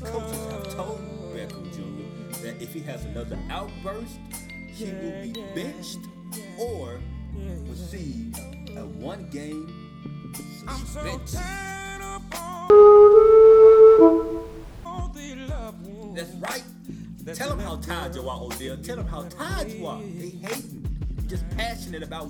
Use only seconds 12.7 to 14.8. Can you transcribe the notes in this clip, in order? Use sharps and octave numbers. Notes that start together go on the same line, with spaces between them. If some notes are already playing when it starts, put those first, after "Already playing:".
Already playing: G#4
A4
E4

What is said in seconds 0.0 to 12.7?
coaches have told Beckham Jr. that if he has another outburst, he will be benched or receive a one game suspension.